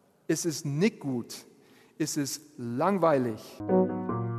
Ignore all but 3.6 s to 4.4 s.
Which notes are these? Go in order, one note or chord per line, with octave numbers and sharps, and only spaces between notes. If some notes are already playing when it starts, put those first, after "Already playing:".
Already playing: G#2
F#3 B3
F#3
A#2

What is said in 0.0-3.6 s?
Es ist nicht gut, es ist langweilig,